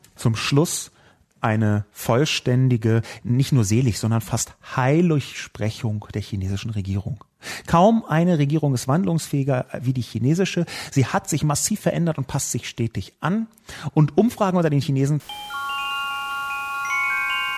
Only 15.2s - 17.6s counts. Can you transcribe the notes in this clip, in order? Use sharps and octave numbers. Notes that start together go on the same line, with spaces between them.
G#5 G7
C#6 F6
G#5 F7
D#7
F7
C#6 F6
G#5
C#6 F6
G#5 D#7
C#6 F6
C7
C6 C#7
D#7
G6
D#7
C6 F7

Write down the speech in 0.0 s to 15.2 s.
zum Schluss eine vollständige, nicht nur selig, sondern fast Heiligsprechung der chinesischen Regierung. Kaum eine Regierung ist wandlungsfähiger wie die chinesische. Sie hat sich massiv verändert und passt sich stetig an. Und Umfragen unter den Chinesen